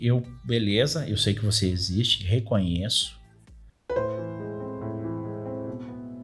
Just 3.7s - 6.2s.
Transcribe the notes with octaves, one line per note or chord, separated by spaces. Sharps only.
B4
A2 C5
E3
G#3
C4
A2
E3
G#3
C4
B2
B3